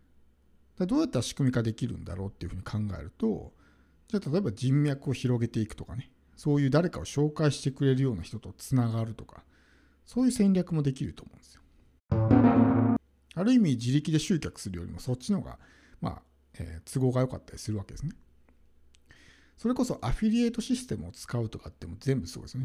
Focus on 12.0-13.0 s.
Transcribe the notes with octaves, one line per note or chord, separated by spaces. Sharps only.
A2
A2 B3 C#4
A#3 C4
A2
A#3 C4
A2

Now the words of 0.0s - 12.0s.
どうやったら仕組み化できるんだろうっていうふうに考えると、じゃあ例えば人脈を広げていくとかね、そういう誰かを紹介してくれるような人とつながるとか、そういう戦略もできると思うんですよ。